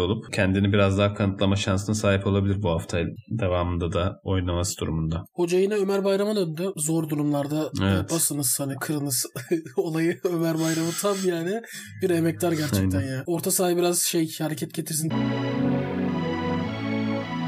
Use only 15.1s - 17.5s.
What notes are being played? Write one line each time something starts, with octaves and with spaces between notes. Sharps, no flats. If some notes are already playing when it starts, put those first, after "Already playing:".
Already playing: B2 A3 C#4 B5
F#2 C#3 F#3 B3
F#2 E3 B3 B5
A2 A3 C#4 C#6
E3 B3 B5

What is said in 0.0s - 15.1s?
olup kendini biraz daha kanıtlama şansına sahip olabilir bu hafta devamında da oynaması durumunda. Hoca yine Ömer Bayram'a döndü. Zor durumlarda Evet. E, basınız hani kırınız olayı Ömer Bayram'ı tam yani bir emektar gerçekten Aynen. ya. Orta sahayı biraz şey hareket getirsin